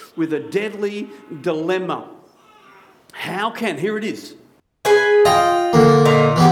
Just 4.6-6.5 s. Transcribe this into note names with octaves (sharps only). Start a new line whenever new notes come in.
G#4 B4 G#5
F4 D#5 G5
D3 A#3
A#2 D#4 A#5
E3 B3 G4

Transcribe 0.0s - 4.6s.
with a deadly dilemma. How can, here it is,